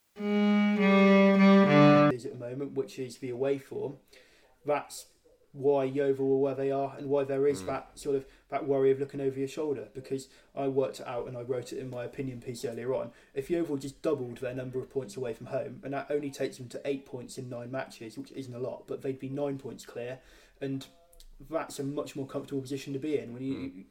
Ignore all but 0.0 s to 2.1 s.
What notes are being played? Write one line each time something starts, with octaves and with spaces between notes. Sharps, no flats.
G#3
G3
G3
D3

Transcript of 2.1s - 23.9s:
is at the moment, which is the away form, that's why Yeovil are where they are and why there is Mm. that sort of that worry of looking over your shoulder. Because I worked it out and I wrote it in my opinion piece earlier on. If Yeovil just doubled their number of points away from home, and that only takes them to eight points in nine matches, which isn't a lot, but they'd be nine points clear, and that's a much more comfortable position to be in when you, Mm.